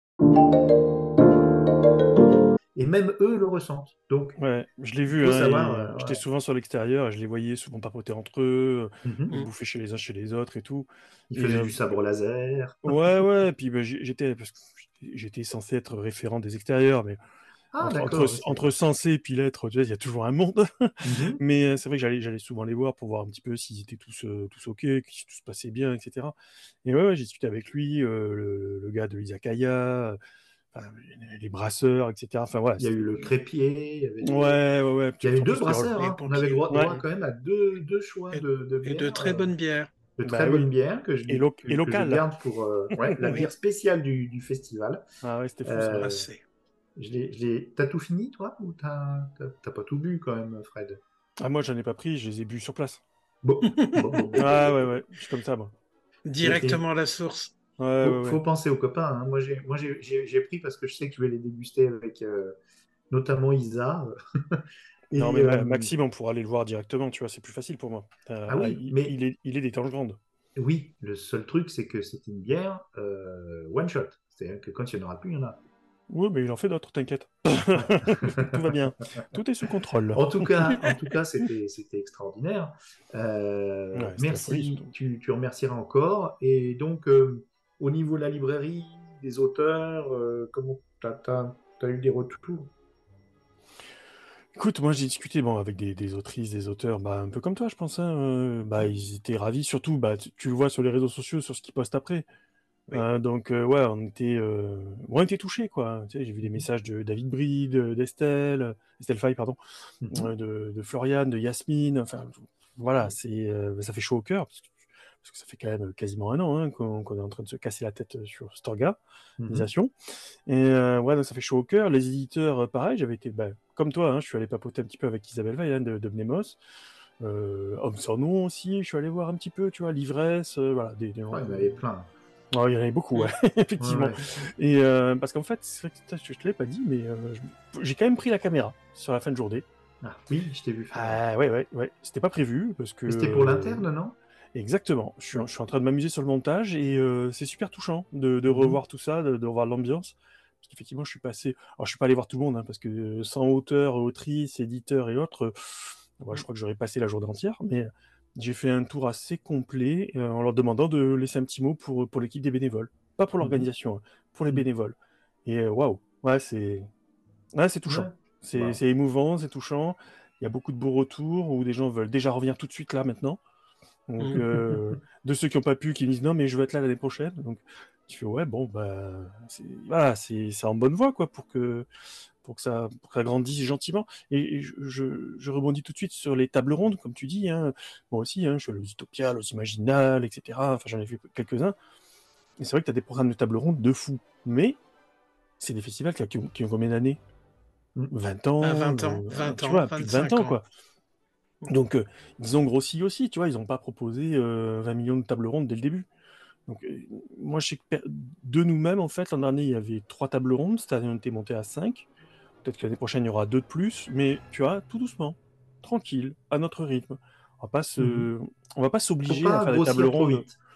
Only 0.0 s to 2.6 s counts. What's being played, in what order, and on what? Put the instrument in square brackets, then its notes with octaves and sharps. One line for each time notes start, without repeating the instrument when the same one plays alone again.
[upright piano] D#2 D3 A3 D4 F4
[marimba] D#5 G5
C5 D#5
A#4 D5
[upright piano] D#2 D#3 A3 D4 F4 [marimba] C5 D#5
[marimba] C5 D#5
A#4 D5
A4 C5
[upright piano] A#2 G3 A#3 D4 F4 [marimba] G4 A#4
[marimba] A4 C5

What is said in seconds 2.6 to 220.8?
et même eux le ressentent. Donc, Ouais, je l'ai vu. Hein, euh, J'étais ouais. souvent sur l'extérieur et je les voyais souvent papoter entre eux, euh, bouffer chez les uns chez les autres et tout. il Et, faisait euh, du sabre laser. Ouais, ouais. Puis bah, j'ai- j'étais parce que j'étais censé être référent des extérieurs, mais Ah, entre, d'accord. entre, entre censé et puis l'être, tu vois, il y a toujours un monde. Mhm. Mais euh, c'est vrai que j'allais, j'allais souvent les voir pour voir un petit peu s'ils étaient tous, euh, tous ok, que tout se passait bien, etc. Et ouais, ouais j'ai discuté avec lui, euh, le, le gars de l'Izakaya, euh, les- brasseurs, etc. Enfin voilà. Il y a eu le crépier. Il y avait des- Ouais, ouais, ouais. Il y a eu deux brasseurs. hein. On avait droit, Ouais. droit quand même à deux, deux choix Et- de, de Et de très euh, bonnes bières. de Bah très oui. bonnes bières que je, Et lo- que- et que je locales. garde pour euh, ouais, la bière spéciale du, du festival. Ah ouais, c'était fou. Euh, ça. Ah, c'est- Je l'ai- T'as tout fini, toi Ou t'as pas tout bu, quand même, Fred? Ah, moi, j'en ai pas pris, je les ai bu sur place. Bon. bon, bon, bon. Ah ouais, ouais, je suis comme ça, moi. Directement à la source. Ouais, faut, ouais, ouais. faut penser aux copains. hein. Moi, j'ai, moi, j'ai, j'ai, j'ai pris parce que je sais que je vais les déguster avec euh, notamment Isa. Et, Non, mais euh, Maxime, on pourra aller le voir directement, tu vois, c'est plus facile pour moi. Euh, Ah oui, il, mais- il est, il est des tanges grandes. Oui, le seul truc, c'est que c'est une bière euh, one shot. C'est-à-dire que quand il n'y en aura plus, il y en a. Oui, mais il en fait d'autres, t'inquiète. Tout va bien. Tout est sous contrôle. En tout cas, en tout cas, c'était c'était extraordinaire. Euh, Ouais, folie, merci. Tu, tu remercieras encore. Et donc, euh, au niveau de la librairie, des auteurs, euh, comment t'as as, eu des retours? Écoute, moi j'ai discuté bon avec des, des autrices, des auteurs, bah un peu comme toi, je pense. Hein, bah ils étaient ravis, surtout, bah tu, tu le vois sur les réseaux sociaux, sur ce qu'ils postent après. Oui. Euh, donc euh, ouais, on était, euh, on était touchés quoi. Tu sais, j'ai vu des messages de David Bride, d'Estelle, Estelle Faye, pardon, Mhm. euh, de, de Floriane, de Yasmine. Enfin voilà, c'est, euh, ça fait chaud au cœur parce que, parce que ça fait quand même quasiment un an hein, qu'on qu'on est en train de se casser la tête sur Storga organisation. Et euh, ouais, donc ça fait chaud au cœur. Les éditeurs, pareil, j'avais été, bah, comme toi, hein, je suis allé papoter un petit peu avec Isabelle Veil hein, de, de Mnemos. Euh, Homme sans nom aussi, je suis allé voir un petit peu, tu vois, l'ivresse, euh, voilà, des, des Ouais, il y en avait plein. Oh, il y en avait beaucoup, ouais, effectivement. Ouais, ouais. Et euh, parce qu'en fait, c'est vrai que je te l'ai pas dit, mais euh, j'ai quand même pris la caméra sur la fin de journée. Ah, oui, je t'ai vu faire. Ah ouais, ouais, ouais. C'était pas prévu parce que. C'était pour l'interne, non? Exactement. Je suis, je suis en train de m'amuser sur le montage et euh, c'est super touchant de, de Mhm. revoir tout ça, de, de revoir l'ambiance. Parce qu'effectivement, je suis passé. Alors, je suis pas allé voir tout le monde hein, parce que sans auteur, autrice, éditeur et autres, euh, ouais, je crois que j'aurais passé la journée entière. Mais j'ai fait un tour assez complet euh, en leur demandant de laisser un petit mot pour pour l'équipe des bénévoles, pas pour Mhm. l'organisation, hein, pour les Mhm. bénévoles. Et euh, waouh, ouais, c'est ouais, c'est touchant. Ouais. C'est Wow. émouvant, c'est touchant. Il y a beaucoup de beaux retours où des gens veulent déjà revenir tout de suite là maintenant. Donc, Mhm. euh, de ceux qui n'ont pas pu, qui me disent non, mais je veux être là l'année prochaine. Donc, tu fais ouais, bon, bah, c'est voilà, en bonne voie quoi pour que pour que ça pour que ça grandisse gentiment. Et, et je, je, je rebondis tout de suite sur les tables rondes, comme tu dis. Hein. Moi aussi, hein, je suis aux Utopiales, aux Imaginales, etc. Enfin, j'en ai fait quelques-uns. Et c'est vrai que tu as des programmes de table ronde de fou. Mais c'est des festivals qui, ont, qui ont combien d'années? Mm. 20 ans. Ah, 20 ans, euh, 20 tu ans, vois, plus de 20 25 ans, ans. quoi. Donc, euh, ils ont grossi aussi, tu vois, ils n'ont pas proposé euh, 20 millions de tables rondes dès le début. Donc, euh, moi, je sais que de nous-mêmes, en fait, l'an dernier, il y avait trois tables rondes, cette année, on était monté à 5. Peut-être que l'année prochaine, il y aura deux de plus, mais tu vois, tout doucement, tranquille, à notre rythme. On va pas se, Mhm. on va pas s'obliger à faire des tables rondes.